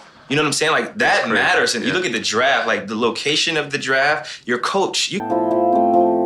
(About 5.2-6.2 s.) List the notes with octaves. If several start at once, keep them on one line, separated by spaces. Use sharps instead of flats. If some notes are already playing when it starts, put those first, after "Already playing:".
Already playing: A2 B3 G5 A5
F3 A3 E4
F3 E5
A3 C4
F3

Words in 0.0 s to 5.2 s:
You know what I'm saying? Like that matters. And you look at the draft, like the location of the draft, your coach, you